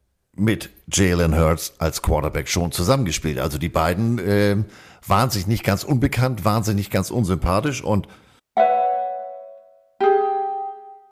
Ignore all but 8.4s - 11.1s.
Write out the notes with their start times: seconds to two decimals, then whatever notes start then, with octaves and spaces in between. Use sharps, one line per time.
8.57 B4 C#5 E5 F#5
10.00 G4 G#4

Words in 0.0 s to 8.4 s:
mit Jalen Hurts als Quarterback schon zusammengespielt. Also die beiden ähm, waren sich nicht ganz unbekannt, waren sich nicht ganz unsympathisch und